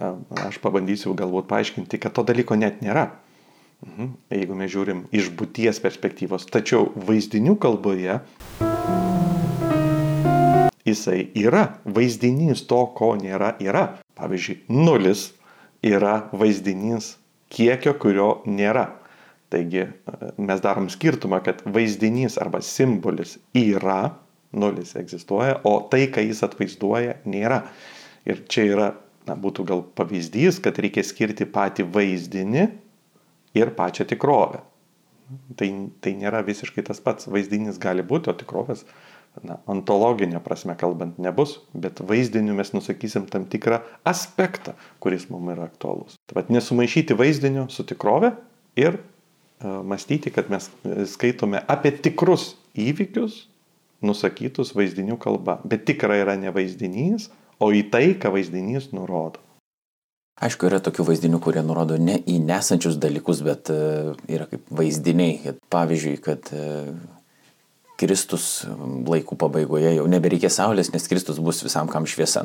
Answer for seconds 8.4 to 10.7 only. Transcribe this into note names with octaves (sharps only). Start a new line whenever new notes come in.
A2 E4
F4
F#3 E4
E3
C3
E4
D3 D#4
D3
C4 F4
D#3 F#4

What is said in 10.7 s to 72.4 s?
jisai yra. Vaizdinys to, ko nėra, yra. Pavyzdžiui, nulis yra vaizdinys kiekio, kurio nėra. Taigi mes darom skirtumą, kad vaizdinys arba simbolis yra, nulis egzistuoja, o tai, ką jis atvaizduoja, nėra. Ir čia yra, na, būtų gal pavyzdys, kad reikia skirti patį vaizdinį ir pačią tikrovę. Tai, tai nėra visiškai tas pats. Vaizdinis gali būti, o tikrovės, na, ontologinė prasme kalbant, nebus, bet vaizdiniu mes nusakysim tam tikrą aspektą, kuris mums yra aktualus. Tai vad nesumaišyti vaizdinio su tikrove ir uh, mąstyti, kad mes skaitome apie tikrus įvykius, nusakytus vaizdinių kalba. Bet tikra yra ne vaizdinys, o į tai, ką vaizdinys nurodo. Aišku, yra tokių vaizdinių, kurie nurodo ne į nesančius dalykus, bet e, yra kaip vaizdiniai. Pavyzdžiui, kad e, Kristus laikų pabaigoje jau nebereikia saulės, nes Kristus bus visam kam šviesa.